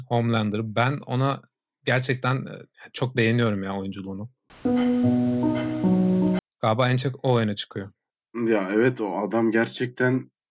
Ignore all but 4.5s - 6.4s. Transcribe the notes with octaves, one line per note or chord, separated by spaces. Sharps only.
B3
B2
D#4
F#3
D#4